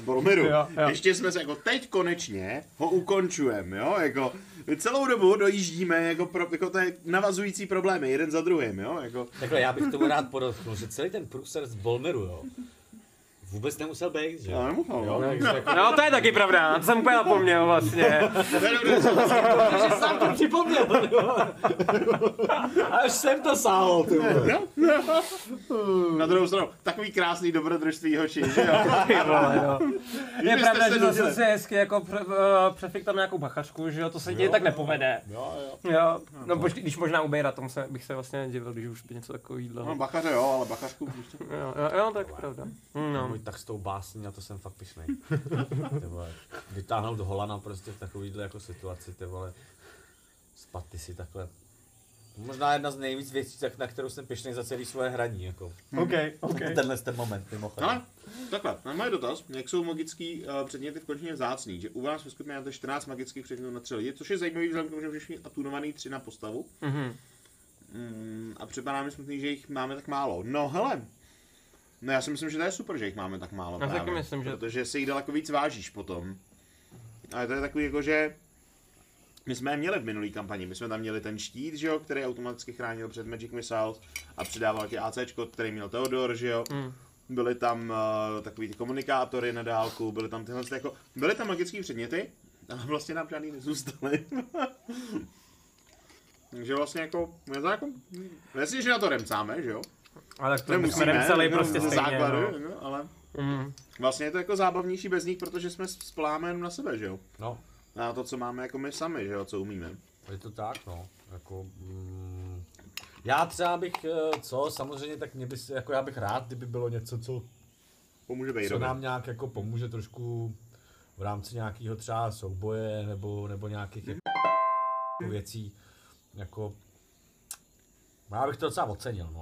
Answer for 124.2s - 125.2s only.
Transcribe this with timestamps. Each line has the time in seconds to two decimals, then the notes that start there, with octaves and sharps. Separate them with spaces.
124.26 G5
124.35 C6
124.44 E5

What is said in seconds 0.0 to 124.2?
Bolmiru. Jo, jo. Ještě jsme se jako teď konečně ho ukončujeme, jo, jako celou dobu dojíždíme jako, pro, jako to je navazující problémy, jeden za druhým, jo, jako. Takhle, já bych tomu rád podotknul, že celý ten průser z Bolmeru, jo, vůbec nemusel být, že Já jo? nemohl, Jo, no. takže jako, No to je taky pravda, to jsem úplně zapomněl vlastně. že sám to připomněl. Až jsem to sáhl, ty vole. Na druhou stranu, takový krásný dobrodružství hoši, že jo. Ty vole, no. Je pravda, že zase si hezky jako pře, uh, přefik tam nějakou bachařku, že jo, to se ti tak nepovede. Jo, jo. Jo, no počkej, když možná u Bejra, tomu se, bych se vlastně nedivil, když už by něco takového jídlo. No, bachaře jo, ale bachařku prostě. Jo, jo, jo, tak pravda. No. Tak s tou básní, na to jsem fakt pišnej. Ty vole, vytáhnout Holana prostě v takovýhle jako situaci, ty vole, spaty si takhle. Možná jedna z nejvíc věcí, tak, na kterou jsem pišnej za celý svoje hraní, jako. OK, OK. Tenhle ten moment, mimochodem. Ale, takhle, na můj dotaz, jak jsou magický uh, předměty v končině vzácný, že u vás ve skupině máte 14 magických předmětů na 3 lidi, což je zajímavý vzhledem k tomu, že mít atunovaný 3 na postavu. Mhm. Mm, a připadá mi smutný, že jich máme tak málo. No hele, no já si myslím, že to je super, že jich máme tak málo Já taky právě, myslím, že- protože si jich daleko víc vážíš potom. Ale to je takový jako, že my jsme je měli v minulý kampani, my jsme tam měli ten štít, že jo, který automaticky chránil před Magic Missiles a přidával ti AC, který měl Theodor, že jo. Mm. Byly tam uh, takový ty komunikátory na dálku, byly tam tyhle, jako, byly tam magické předměty, ale vlastně nám žádný nezůstaly. Takže vlastně jako, je to jako, že na to remcáme, že jo? Ale tak to Nemusíme, jsme celý no, prostě ze stejně, základu, no. no, ale Mm. vlastně je to jako zábavnější bez nich, protože jsme spoláme jenom na sebe, že jo? No, Na to, co máme jako my sami, že jo, co umíme. je to tak, no. Jako, mm, já třeba bych, eh, co, samozřejmě, tak mě by se, jako já bych rád, kdyby bylo něco, co, Pomůže co Bejrovi. nám nějak jako pomůže trošku v rámci nějakého třeba souboje nebo, nebo nějakých Mhm.